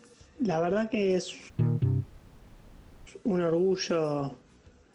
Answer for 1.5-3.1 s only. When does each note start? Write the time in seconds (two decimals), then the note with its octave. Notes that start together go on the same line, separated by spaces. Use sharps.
1.59 A#2 D#3
1.82 G2 C3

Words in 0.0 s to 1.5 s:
La verdad que es